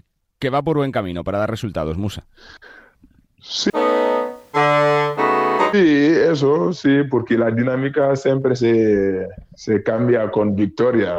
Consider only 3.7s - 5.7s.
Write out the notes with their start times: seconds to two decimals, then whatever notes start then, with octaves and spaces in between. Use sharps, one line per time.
3.75 A3 B3 C#4 D#4
4.55 D3
5.17 C#3 A3 B3 D#4 F#4
5.58 G2 F#3 G#3 D#4